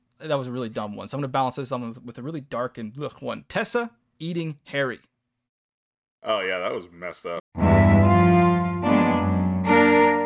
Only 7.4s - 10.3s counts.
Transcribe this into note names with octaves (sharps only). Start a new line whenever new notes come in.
E2 G2 G#3 E5
F3 F4
F3 F#3 G#3 A#3 B3 D4
F#2
A#3 D4 A#4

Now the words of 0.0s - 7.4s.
that was a really dumb one. So I'm going to balance this on with, a really dark and ugh, one. Tessa eating Harry. Oh yeah, that was messed up.